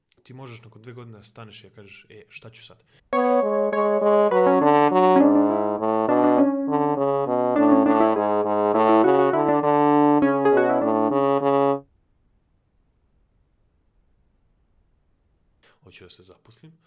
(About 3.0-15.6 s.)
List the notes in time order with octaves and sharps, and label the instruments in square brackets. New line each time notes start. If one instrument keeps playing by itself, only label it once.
[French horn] B3 [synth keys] C#5
[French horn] G#3
[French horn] G#3 [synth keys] C#5
[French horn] G#3
[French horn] F#3 [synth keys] B4
[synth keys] C#4
[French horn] D3 [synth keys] D4
[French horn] F#3
[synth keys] C#4
[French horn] G#2 [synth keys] D4
[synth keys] D4
E4
[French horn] A2
[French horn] B2 [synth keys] D4
[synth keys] D4
C#4
[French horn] D3
C#3
B2
[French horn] A2 [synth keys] D4
[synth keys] C#4
[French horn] A2 [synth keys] D4
[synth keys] E4
[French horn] G#2 [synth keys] G#4
[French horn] G#2
[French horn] A2 [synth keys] E4
[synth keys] E4
[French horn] C#3 [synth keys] F#4
[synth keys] F#4
[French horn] D3 [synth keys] E4
[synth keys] D4
[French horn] D3 [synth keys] D4
[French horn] C#3 [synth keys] C#4
[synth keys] G#4
[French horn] B2
[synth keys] F#4
E4
[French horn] A2 [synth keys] D4
[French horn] C#3
C#3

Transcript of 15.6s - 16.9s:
Hoću da se zaposlim,